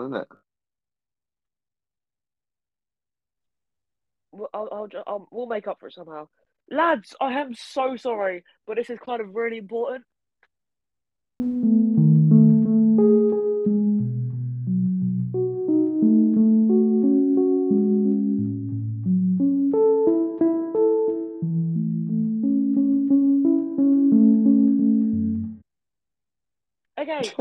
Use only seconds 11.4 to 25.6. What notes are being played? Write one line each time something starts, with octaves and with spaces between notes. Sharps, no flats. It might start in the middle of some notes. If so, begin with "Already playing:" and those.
Already playing: B3
A3
D#3
A3
A3
G#4
G#4
G#3
B2
B2
F#3
B2
F#4
D#4
A3
A3
F#4
C#4
F#4
G#3
C#4
A2
A2
F#3
C#4
A4
E4
E4
A4
E4
E3
A3
A3
C#4
C#4
C#4
E4
C#4
A3
C#4
A3
F#2